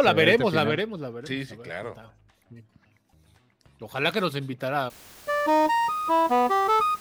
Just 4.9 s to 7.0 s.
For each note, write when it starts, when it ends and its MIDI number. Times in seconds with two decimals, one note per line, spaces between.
5.28 5.46 74
5.47 5.66 63
5.69 5.88 82
5.89 6.08 87
6.08 6.26 64
6.30 6.46 59
6.50 6.67 67
6.68 6.79 69
6.81 6.94 87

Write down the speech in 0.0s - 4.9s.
la este veremos, la veremos, la veremos. Sí, sí, claro. Ojalá que nos invitara